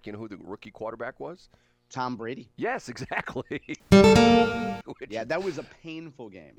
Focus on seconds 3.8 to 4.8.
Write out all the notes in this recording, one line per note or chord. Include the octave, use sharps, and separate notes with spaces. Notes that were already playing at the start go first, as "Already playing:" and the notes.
G3
A4
A#3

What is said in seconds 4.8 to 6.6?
Which Yeah, that was a painful game.